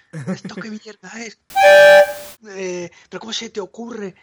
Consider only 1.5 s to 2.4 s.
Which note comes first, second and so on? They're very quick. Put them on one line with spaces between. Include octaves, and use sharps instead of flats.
G5 G#5 D5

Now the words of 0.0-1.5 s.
¿esto qué mierda es?